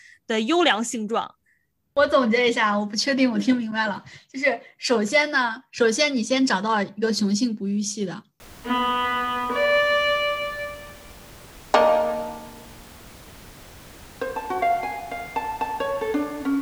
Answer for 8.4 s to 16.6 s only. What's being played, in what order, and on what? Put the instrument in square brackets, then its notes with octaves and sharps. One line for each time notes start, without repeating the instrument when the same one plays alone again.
[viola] B3
D5
[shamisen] A#3 D4 D#4
[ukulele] C5
A5
F#4
F5
G#5
F5
A5
A5
C#5
A4
D4
C#4